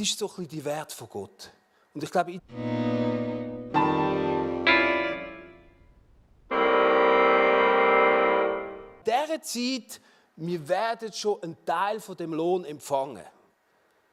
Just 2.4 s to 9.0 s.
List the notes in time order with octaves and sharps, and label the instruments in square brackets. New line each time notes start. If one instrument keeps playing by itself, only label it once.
[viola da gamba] A#2 B3 D#4
[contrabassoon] F2 [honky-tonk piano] D#3 A5 B5 [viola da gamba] G3
[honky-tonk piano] C#4 B5 [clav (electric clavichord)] E4 F4 [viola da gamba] D5
[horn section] A2 G3 A#3 C4 D#4